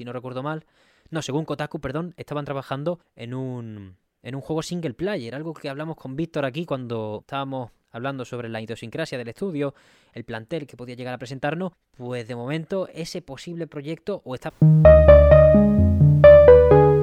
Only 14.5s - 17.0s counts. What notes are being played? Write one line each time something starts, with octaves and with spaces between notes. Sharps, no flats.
D#3
D2 D#5
D2 D5
D3 D#5
G#3
F2
D3
D#2 D5
D#2 B4
D3 G#4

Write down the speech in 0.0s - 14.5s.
no recuerdo mal, no, según Kotaku, perdón, estaban trabajando en un en un juego single player, algo que hablamos con Víctor aquí cuando estábamos hablando sobre la idiosincrasia del estudio, el plantel que podía llegar a presentarnos, pues de momento ese posible proyecto o está